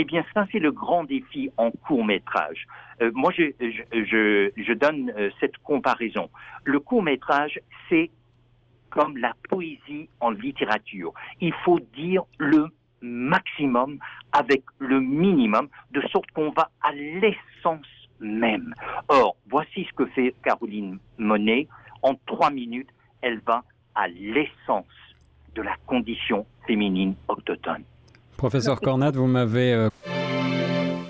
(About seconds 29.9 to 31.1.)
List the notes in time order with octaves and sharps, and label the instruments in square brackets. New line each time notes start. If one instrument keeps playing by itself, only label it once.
[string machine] C3 F3 A4 C5 D5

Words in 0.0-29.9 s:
bien, ça, c'est le grand défi en court métrage. Euh, moi, je, je, je, donne euh, cette comparaison. Le court métrage, c'est comme la poésie en littérature. Il faut dire le maximum avec le minimum, de sorte qu'on va à l'essence même. Or, voici ce que fait Caroline Monet. En trois minutes, elle va à l'essence de la condition féminine autochtone. Professeur Cornat, vous m'avez euh,